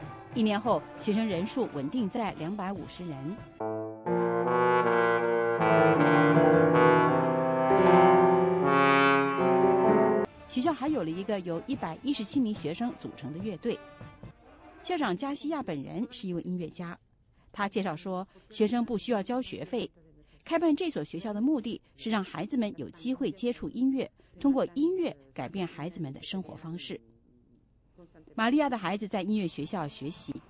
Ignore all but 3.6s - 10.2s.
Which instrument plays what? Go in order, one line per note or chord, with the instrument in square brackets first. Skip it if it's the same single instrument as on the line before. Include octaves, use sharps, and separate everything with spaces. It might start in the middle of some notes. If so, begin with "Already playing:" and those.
Already playing: [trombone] A2
[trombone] A#2 [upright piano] F3
[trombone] B2
A#2
A#2
[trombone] A2 [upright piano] E3
[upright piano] E3
D#3
[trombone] A#2 [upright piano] D3
[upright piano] D#3
[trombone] A#2 [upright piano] E3
[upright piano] D#3
E3
[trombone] B2
C3
[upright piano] G3
F#3
F3
[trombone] C#3
[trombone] C3 [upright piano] F#3
[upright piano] G3
[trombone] C3
[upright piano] A3
G#3